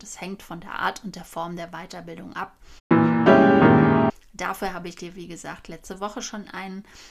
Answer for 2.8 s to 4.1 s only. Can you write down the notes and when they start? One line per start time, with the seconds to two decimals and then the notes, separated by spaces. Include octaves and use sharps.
2.91 A#2 E3
3.26 G3 G#3 C#4 E4 G4
3.61 A#2 D#3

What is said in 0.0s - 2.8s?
es hängt von der Art und der Form der Weiterbildung ab.